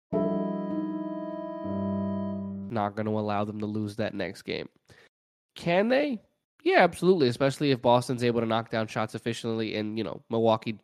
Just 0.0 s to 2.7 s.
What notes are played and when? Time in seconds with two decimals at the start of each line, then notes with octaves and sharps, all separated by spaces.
0.13 F3 G3 D4 E4 F#4 A4 D#5 E5
0.70 D#4
1.64 G2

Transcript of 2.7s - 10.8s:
not going to allow them to lose that next game. Can they? Yeah, absolutely. Especially if Boston's able to knock down shots efficiently, and you know Milwaukee